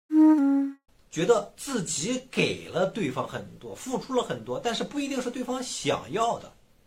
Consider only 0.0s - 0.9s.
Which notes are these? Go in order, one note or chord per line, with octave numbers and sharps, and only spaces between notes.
D#4
D#4
C#4